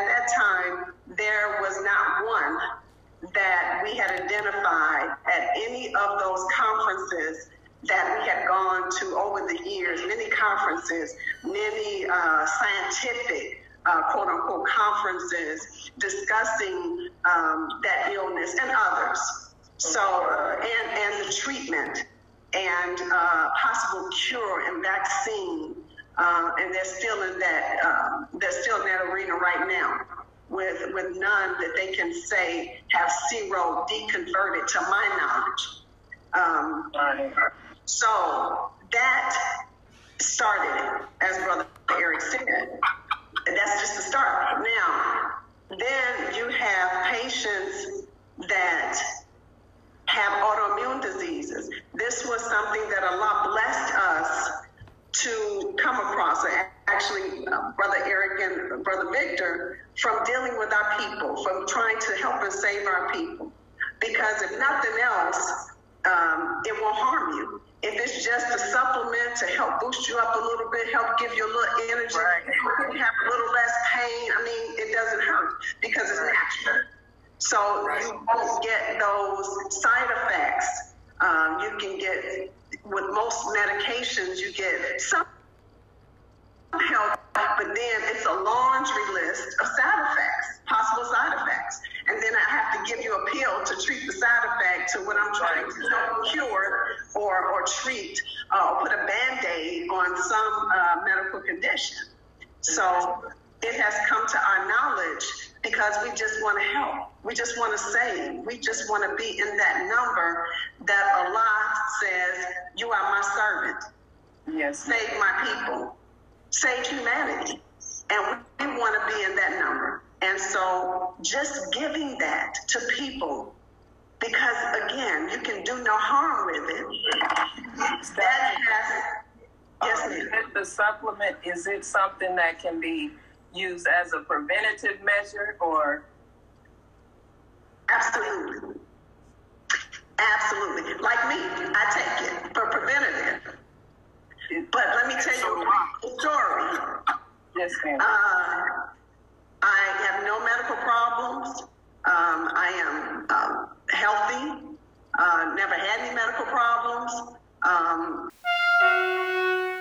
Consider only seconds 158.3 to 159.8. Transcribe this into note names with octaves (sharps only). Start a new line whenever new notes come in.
F5
F#4
F#4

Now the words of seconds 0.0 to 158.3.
that time, there was not one that we had identified at any of those conferences that we had gone to over the years, many conferences, many uh, scientific uh, quote unquote conferences discussing um, that illness and others. So, uh, and, and the treatment and uh, possible cure and vaccine. Uh, and they're still in that, uh, they're still in that arena right now with, with none that they can say have zero deconverted to my knowledge. Um, so that started as Brother Eric said. That's just the start. Now, then you have patients that have autoimmune diseases. This was something that Allah blessed us to come across. Actually, uh, Brother Eric and Brother Victor, from dealing with our people, from trying to help and save our people. Because if nothing else, um, it won't harm you. If it's just a supplement to help boost you up a little bit, help give you a little energy, right. have a little less pain, I mean, it doesn't hurt because it's natural. So right. you won't get those side effects. Um, you can get, with most medications, you get some help, but then it's a laundry list of side effects, possible side effects. And then I have to give you a pill to treat the side effect to what I'm trying to help cure or, or treat uh, or put a band-aid on some uh, medical condition. So it has come to our knowledge because we just want to help. We just want to save. We just want to be in that number that Allah says, You are my servant. Yes. Save my people. Save humanity. And we want to be in that number. And so just giving that to people because again, you can do no harm with it. That has yes, um, the supplement is it something that can be used as a preventative measure or? Absolutely. Absolutely. Like me, I take it for preventative. But let me tell you a story. Yes, ma'am. Uh, I have no medical problems. Um, I am um, healthy. Uh, never had any medical problems. Um,